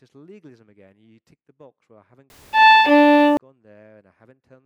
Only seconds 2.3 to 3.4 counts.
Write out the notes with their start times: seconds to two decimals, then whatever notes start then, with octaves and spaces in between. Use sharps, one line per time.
2.54 A5
2.88 D4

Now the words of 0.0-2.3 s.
just legalism again. You tick the box where I haven't